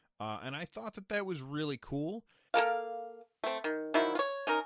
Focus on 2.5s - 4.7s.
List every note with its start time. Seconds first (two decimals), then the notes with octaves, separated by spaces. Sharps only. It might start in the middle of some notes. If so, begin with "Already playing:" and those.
2.54 A#3 A4 A#4 F5
3.44 A3 C4
3.64 D#3
3.94 D#3 F3 F#3 E4
4.15 F4 C#5
4.47 C#4 D#4 A#4